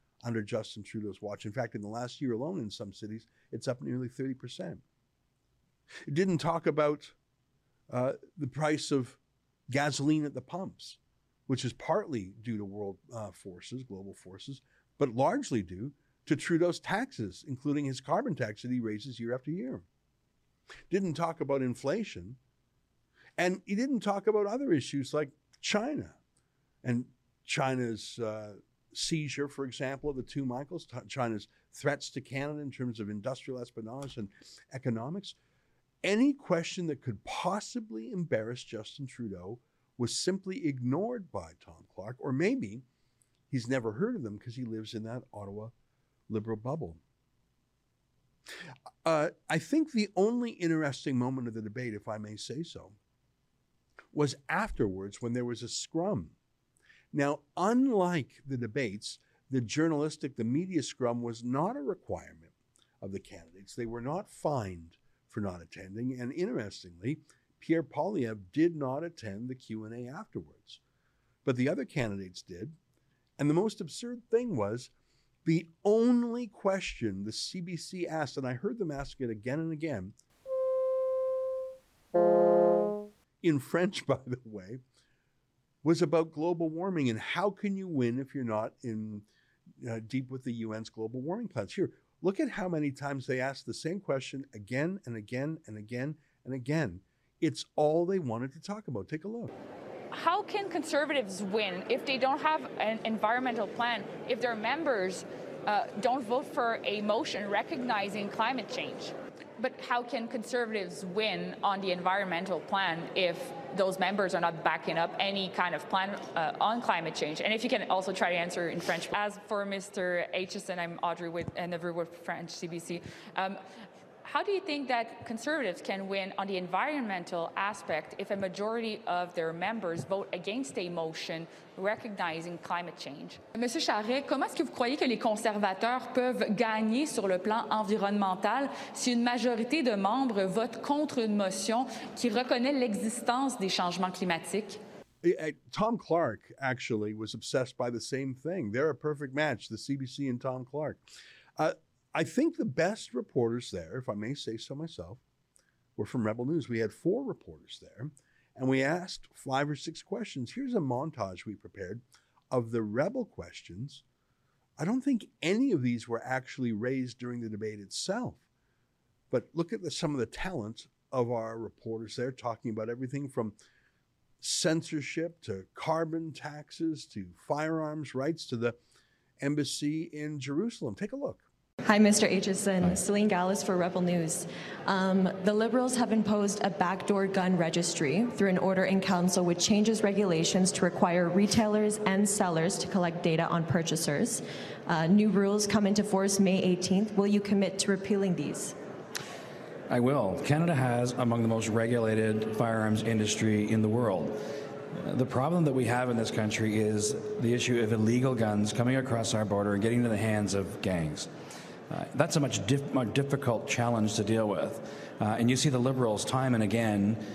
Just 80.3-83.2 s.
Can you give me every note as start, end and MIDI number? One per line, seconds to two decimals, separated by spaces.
80.48 81.74 72
82.15 82.86 53
82.15 83.05 56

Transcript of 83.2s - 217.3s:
in French, by the way, was about global warming and how can you win if you're not in uh, deep with the UN's global warming plans. Here, look at how many times they asked the same question again and again and again and again. It's all they wanted to talk about. Take a look. How can conservatives win if they don't have an environmental plan, if their members uh, don't vote for a motion recognizing climate change? But how can conservatives win on the environmental plan if those members are not backing up any kind of plan uh, on climate change? And if you can also try to answer in French. As for Mr. Aitchison, I'm Audrey with Never with French CBC. Um, how do you think that conservatives can win on the environmental aspect if a majority of their members vote against a motion recognizing climate change? Monsieur Charest, comment est-ce que vous croyez que les conservateurs peuvent gagner sur le plan environnemental si une majorité de membres vote contre une motion qui reconnaît l'existence des changements climatiques? Tom Clark actually was obsessed by the same thing. They're a perfect match, the CBC and Tom Clark. Uh, I think the best reporters there, if I may say so myself, were from Rebel News. We had four reporters there, and we asked five or six questions. Here's a montage we prepared of the Rebel questions. I don't think any of these were actually raised during the debate itself. But look at the, some of the talent of our reporters there, talking about everything from censorship to carbon taxes to firearms rights to the embassy in Jerusalem. Take a look. Hi, Mr. Aitchison. Celine Gallus for Rebel News. Um, the Liberals have imposed a backdoor gun registry through an order in council which changes regulations to require retailers and sellers to collect data on purchasers. Uh, new rules come into force May 18th. Will you commit to repealing these? I will. Canada has among the most regulated firearms industry in the world. The problem that we have in this country is the issue of illegal guns coming across our border and getting into the hands of gangs. Uh, that's a much dif- more difficult challenge to deal with. Uh, and you see the Liberals time and again